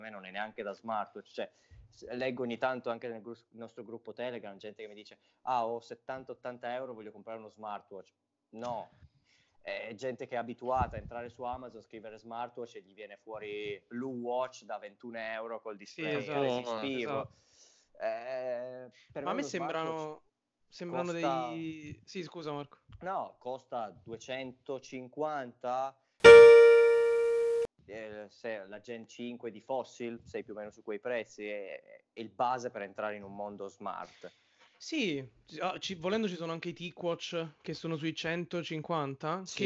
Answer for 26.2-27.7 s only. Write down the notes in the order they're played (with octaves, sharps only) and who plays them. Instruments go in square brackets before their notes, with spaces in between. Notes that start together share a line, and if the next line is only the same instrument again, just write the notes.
[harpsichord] A#4 D5